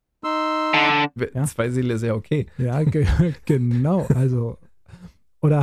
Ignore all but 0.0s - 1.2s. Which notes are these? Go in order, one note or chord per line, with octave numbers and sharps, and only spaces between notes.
D#4 C6 E6
D3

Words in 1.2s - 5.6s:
so, ja? zwei Seele ist ja okay. Ja, ge genau, also oder